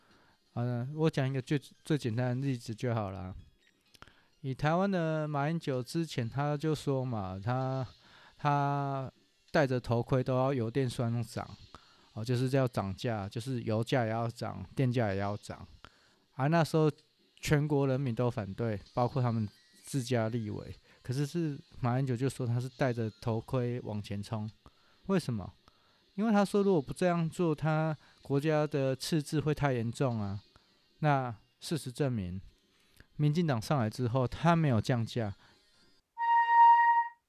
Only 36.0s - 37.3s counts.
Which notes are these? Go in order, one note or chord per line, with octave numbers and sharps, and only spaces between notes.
A#5